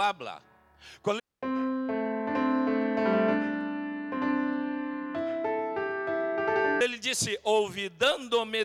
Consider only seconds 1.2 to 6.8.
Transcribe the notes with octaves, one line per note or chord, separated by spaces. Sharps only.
C4
A3
D4
C4
A3
A3
G3
A3
D4
C4
D4
E4
A4
G4
E4
G4
A4
G4
D4